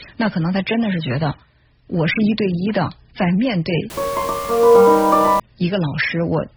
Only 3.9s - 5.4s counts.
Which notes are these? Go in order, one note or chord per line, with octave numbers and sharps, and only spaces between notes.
C#5
C6
D6
A#3
B4
G3
D#4
D5
B5